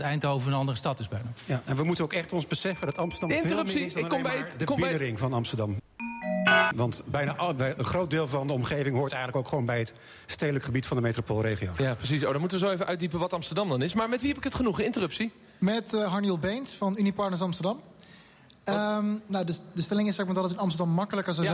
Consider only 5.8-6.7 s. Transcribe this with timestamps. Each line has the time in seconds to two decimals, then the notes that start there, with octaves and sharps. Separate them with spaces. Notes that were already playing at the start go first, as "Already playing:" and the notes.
6.00 A#3
6.22 F#3 D#5
6.47 F#4 G#4 E5 A5 B5 F#6